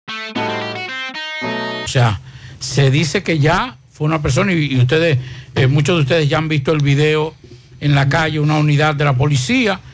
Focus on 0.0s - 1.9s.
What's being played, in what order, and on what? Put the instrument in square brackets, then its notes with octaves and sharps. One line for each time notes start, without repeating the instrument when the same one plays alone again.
[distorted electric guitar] A3
[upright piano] A2 G3 D#4 F#4 A4 [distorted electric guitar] B3
[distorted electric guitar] C4
G4
F#4
C4
D#4
[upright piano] B2 F#3 A3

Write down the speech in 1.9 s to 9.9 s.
O sea, se dice que ya fue una persona y, y ustedes, eh, muchos de ustedes ya han visto el video en la calle, una unidad de la policía,